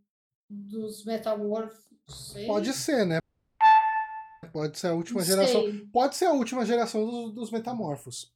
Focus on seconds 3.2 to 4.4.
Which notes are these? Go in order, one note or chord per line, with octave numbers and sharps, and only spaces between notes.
A5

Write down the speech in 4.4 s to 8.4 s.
Pode ser a última geração. Pode ser a última geração dos, dos Metamorfos.